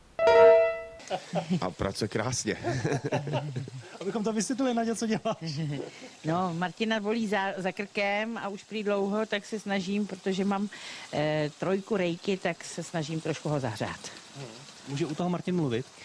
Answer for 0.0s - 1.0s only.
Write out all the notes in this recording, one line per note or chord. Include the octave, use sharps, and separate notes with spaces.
E5
A#4
E5